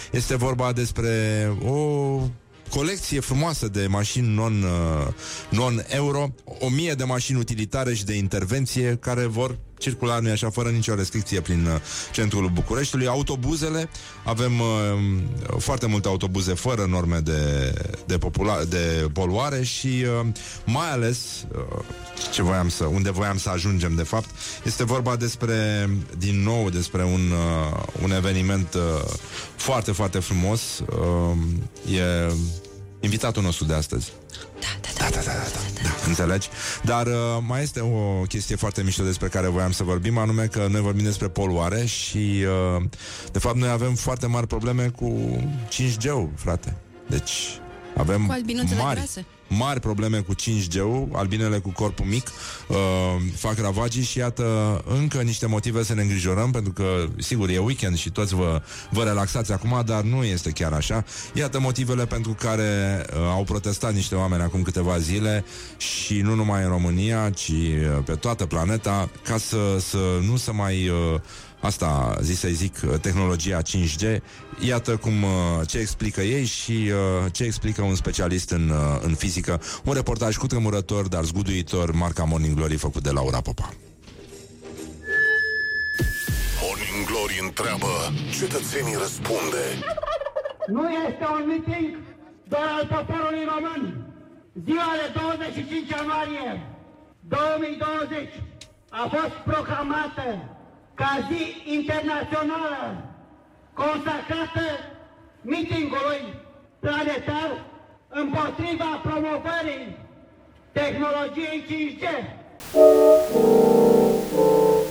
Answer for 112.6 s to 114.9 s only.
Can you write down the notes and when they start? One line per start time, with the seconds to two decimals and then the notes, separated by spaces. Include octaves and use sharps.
112.75 D4 F#4 A4 D#5
113.31 D#3 G3 A3 B3 A4 A#4
114.32 D#3 F#3 D4 A4 B4 C5